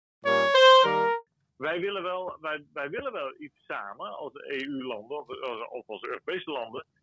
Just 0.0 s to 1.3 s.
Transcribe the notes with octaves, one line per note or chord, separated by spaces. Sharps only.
A#2 G3 A#3 C#4 C#5
C5
D#3 G3 A#3 A#4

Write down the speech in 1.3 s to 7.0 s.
wij willen wel, wij, wij willen wel iets samen als EU-landen of, als- of als Europese landen.